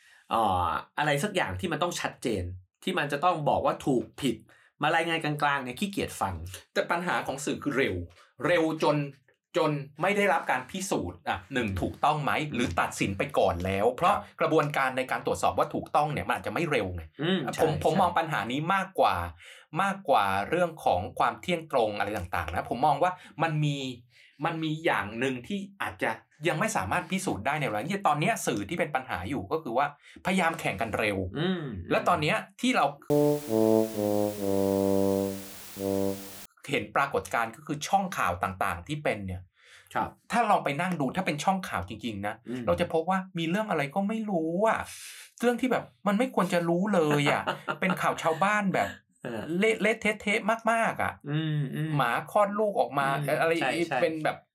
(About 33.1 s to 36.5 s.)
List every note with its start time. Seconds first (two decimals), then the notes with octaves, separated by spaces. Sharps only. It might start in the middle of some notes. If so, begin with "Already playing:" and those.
Already playing: D3
33.49 A2
33.95 G#2
34.40 G2
35.78 G2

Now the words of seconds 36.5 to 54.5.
เห็นปรากฏการณ์ก็คือช่องข่าวต่างๆ ที่เป็นเนี่ยครับถ้าเราไปนั่งดูถ้าเป็นช่องข่าวจริงๆนะอืมเราจะพบว่ามีเรื่องอะไรก็ไม่รู้อะเรื่องที่แบบมันไม่ควรจะรู้เลยอะเป็นข่าวชาวบ้านแบบเออเละเละเทะเทะมากๆอะอืมอืมหมาคลอดลูกออกมาอืมอะไรใช่ใช่เป็นแบบ